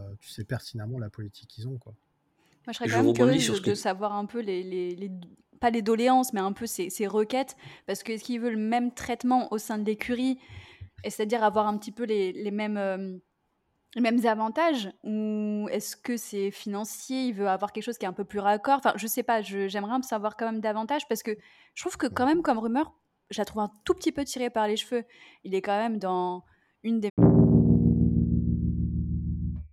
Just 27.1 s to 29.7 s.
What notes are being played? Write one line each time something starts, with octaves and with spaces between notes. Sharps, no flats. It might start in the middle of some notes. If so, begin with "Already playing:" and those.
A#1 D#2